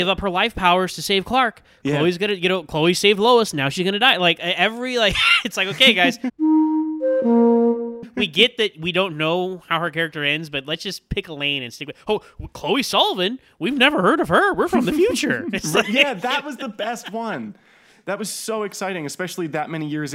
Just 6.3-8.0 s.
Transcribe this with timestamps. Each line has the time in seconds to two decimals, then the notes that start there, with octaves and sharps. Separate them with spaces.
6.39 D#4
7.01 C5
7.23 A#3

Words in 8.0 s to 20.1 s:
we get that we don't know how her character ends, but let's just pick a lane and stick with. Oh, Chloe Sullivan. We've never heard of her. We're from the future. Like- yeah, that was the best one. That was so exciting, especially that many years